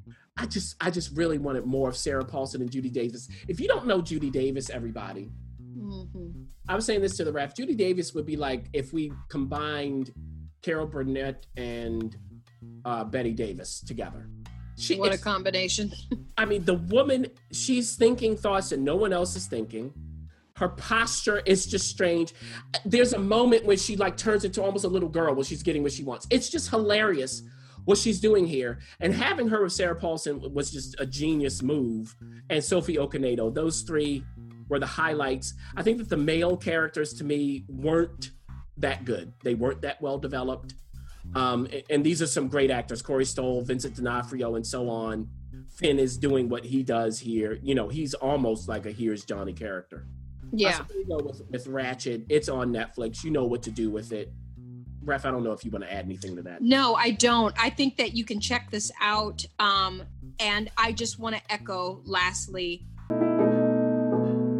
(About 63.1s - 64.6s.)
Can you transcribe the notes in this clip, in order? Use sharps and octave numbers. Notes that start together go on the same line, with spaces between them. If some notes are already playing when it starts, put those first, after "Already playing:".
Already playing: B2 A3 D#4 E4
E4
B2 A3 D#4
B2 A3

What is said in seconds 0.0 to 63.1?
I just I just really wanted more of Sarah Paulson and Judy Davis. If you don't know Judy Davis, everybody, hmm I was saying this to the ref. Judy Davis would be like if we combined Carol Burnett and uh, Bette Davis together. She, What a combination. I mean, the woman, she's thinking thoughts that no one else is thinking. Her posture is just strange. There's a moment when she like turns into almost a little girl when she's getting what she wants. It's just hilarious what she's doing here. And having her with Sarah Paulson was just a genius move. And Sophie Okonedo, those three were the highlights. I think that the male characters to me weren't that good. They weren't that well developed. Um, and, these are some great actors: Corey Stoll, Vincent D'Onofrio, and so on. Finn is doing what he does here. You know, he's almost like a "Here's Johnny" character. Yeah. You go with, with Ratched. It's on Netflix. You know what to do with it. Ref, I don't know if you want to add anything to that. No, I don't. I think that you can check this out. Um, and I just want to echo lastly